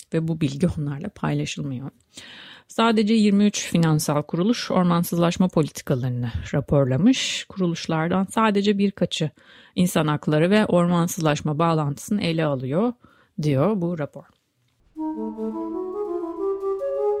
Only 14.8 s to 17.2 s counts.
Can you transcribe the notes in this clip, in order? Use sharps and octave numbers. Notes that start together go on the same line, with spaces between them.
D#4
A3
A3
E4
F#4
G#4
F4
E4
G4
G4
C#5
G#4